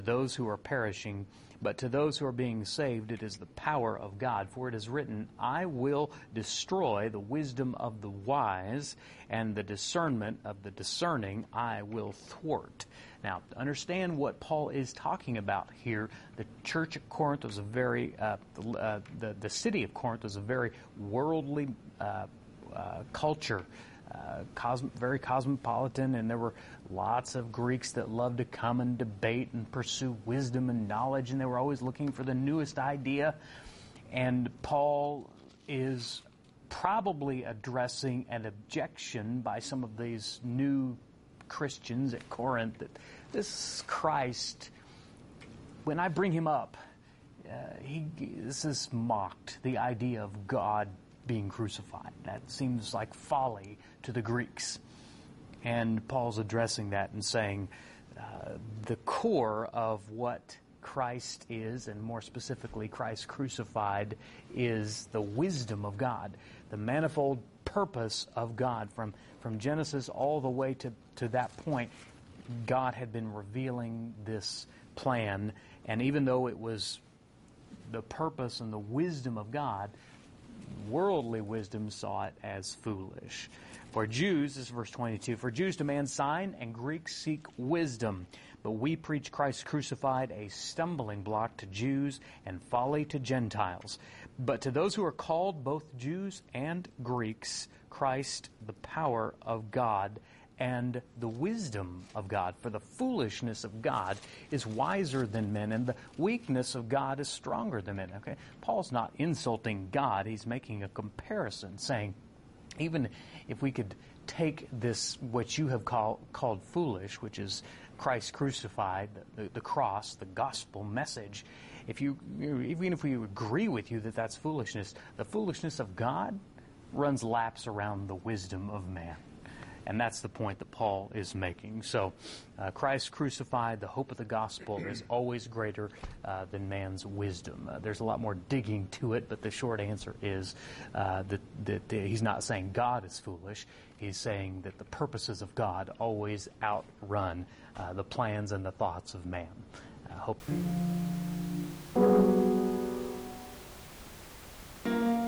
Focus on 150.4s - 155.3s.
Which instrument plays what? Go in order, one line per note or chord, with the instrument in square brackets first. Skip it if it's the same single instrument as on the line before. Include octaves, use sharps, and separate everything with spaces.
[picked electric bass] D3 F3
[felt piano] F#3 G3 B3 G#4 B4
[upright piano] A#3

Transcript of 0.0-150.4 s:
those who are perishing." But to those who are being saved, it is the power of God. For it is written, I will destroy the wisdom of the wise, and the discernment of the discerning I will thwart. Now, understand what Paul is talking about here, the church of Corinth was a very, uh, uh, the, the city of Corinth was a very worldly uh, uh culture uh, very cosmopolitan, and there were lots of Greeks that loved to come and debate and pursue wisdom and knowledge, and they were always looking for the newest idea. And Paul is probably addressing an objection by some of these new Christians at Corinth that this Christ, when I bring him up, uh, he this is mocked the idea of God being crucified. That seems like folly to the Greeks. And Paul's addressing that and saying uh, the core of what Christ is, and more specifically, Christ crucified, is the wisdom of God, the manifold purpose of God. From, from Genesis all the way to, to that point, God had been revealing this plan, and even though it was the purpose and the wisdom of God, worldly wisdom saw it as foolish. For Jews, this is verse 22, for Jews demand sign and Greeks seek wisdom. But we preach Christ crucified, a stumbling block to Jews and folly to Gentiles. But to those who are called, both Jews and Greeks, Christ, the power of God and the wisdom of God. For the foolishness of God is wiser than men, and the weakness of God is stronger than men. Okay? Paul's not insulting God, he's making a comparison, saying, even if we could take this, what you have call, called foolish, which is Christ crucified, the, the cross, the gospel message, if you, even if we agree with you that that's foolishness, the foolishness of God runs laps around the wisdom of man. And that's the point that Paul is making. So, uh, Christ crucified, the hope of the gospel is always greater uh, than man's wisdom. Uh, there's a lot more digging to it, but the short answer is uh, that, that he's not saying God is foolish. He's saying that the purposes of God always outrun uh, the plans and the thoughts of man. I hope